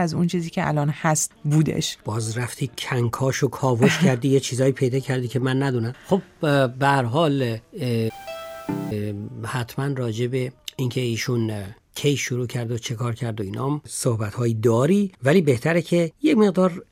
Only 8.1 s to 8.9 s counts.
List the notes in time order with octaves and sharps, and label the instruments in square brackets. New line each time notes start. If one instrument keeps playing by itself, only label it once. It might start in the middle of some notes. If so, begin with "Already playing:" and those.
Already playing: [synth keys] G5
E5
[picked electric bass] C3 E3 G3 D4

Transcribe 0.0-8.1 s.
از اون چیزی که الان هست بودش. باز رفتی کنکاش و کاوش کردی یه چیزایی پیدا کردی که من ندونم خب به حال